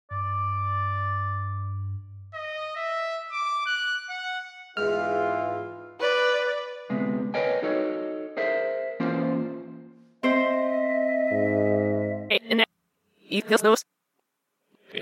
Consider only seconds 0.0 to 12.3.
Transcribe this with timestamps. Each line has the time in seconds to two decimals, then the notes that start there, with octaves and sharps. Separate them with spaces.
0.11 G2 D5
2.34 D#5
2.76 E5
3.32 D6
3.66 F#6
4.10 F#5
4.77 E2 G#2 E3 F4 F6
6.00 B4 D5
6.89 D2 C3 G#3 B3
7.34 A#4 B4 C#5 D#5 G5 G#5
7.62 D#4 F#4 A4 C#5 D#5
8.37 G#4 A#4 C5 E5
9.00 E3 A#3 C#4 F4 C5
10.23 C4 C5 D#5 E5
11.31 G#2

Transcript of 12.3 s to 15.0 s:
and eat this those Ja.